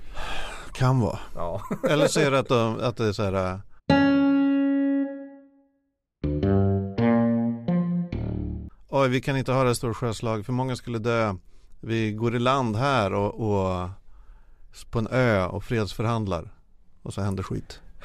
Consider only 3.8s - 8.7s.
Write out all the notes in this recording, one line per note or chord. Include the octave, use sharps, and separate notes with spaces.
C#4
D2
G2
A#2
F3
D1